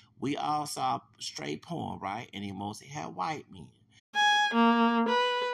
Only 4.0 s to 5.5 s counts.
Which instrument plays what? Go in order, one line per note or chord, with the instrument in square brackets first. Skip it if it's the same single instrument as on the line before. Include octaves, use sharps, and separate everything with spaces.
[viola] G#5
A#3
B4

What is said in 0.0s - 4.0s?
We all saw straight porn, right? And they mostly had white men.